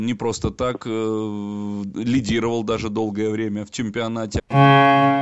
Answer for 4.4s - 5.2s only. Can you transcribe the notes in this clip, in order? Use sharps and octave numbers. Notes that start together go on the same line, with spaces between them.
C#3